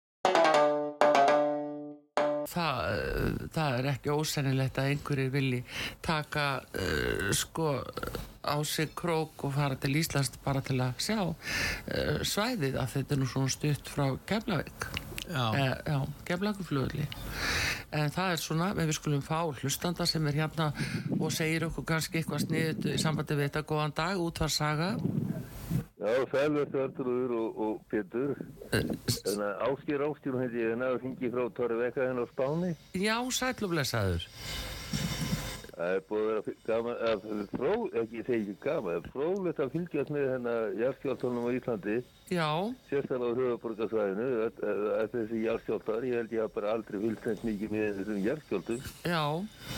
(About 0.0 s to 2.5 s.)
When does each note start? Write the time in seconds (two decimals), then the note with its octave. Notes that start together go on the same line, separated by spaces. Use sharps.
0.25 F#3
0.35 E3
0.44 D#3
0.54 D3
1.01 D3
1.15 C#3
1.28 D3
2.17 D3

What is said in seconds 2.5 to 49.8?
það, það er ekki ósennilegt að einhverjir vilji taka uh, sko á sig krók og fara til Íslands bara til að sjá uh, svæðið að þetta er nú svona stutt frá Keflavík já, Eh, en það er svona, ef við skulum fá hlustanda sem er hérna og segir okkur kannski eitthvað sniðut í sambandi við þetta góðan dag, útvar saga Já, sælvertu Arturur og, og Pétur. Þannig að Áskir Áskir ég hérna og hringi frá Torri Vekka hérna á Spáni. Já, sætlublesaður Það er búið að vera gaman, fró, ekki, ég segi ekki gaman, fróðlegt að fylgjast með hérna jarðskjáltónum á Íslandi, Já, sérstaklega á höfuborgarsvæðinu, þessi jarðskjáltar, ég held ég hafa bara aldrei fylgst mikið með þessum jarðskjáltum, já,